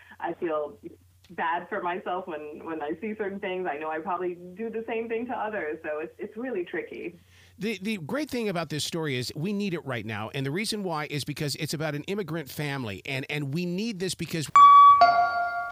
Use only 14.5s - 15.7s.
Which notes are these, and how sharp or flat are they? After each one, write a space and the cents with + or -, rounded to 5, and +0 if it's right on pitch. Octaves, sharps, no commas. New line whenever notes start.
C#6 +45
F5 +5